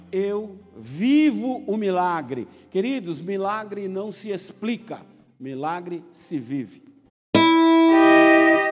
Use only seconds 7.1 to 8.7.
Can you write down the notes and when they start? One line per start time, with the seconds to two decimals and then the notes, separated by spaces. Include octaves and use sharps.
7.35 E4
7.92 G4 D#5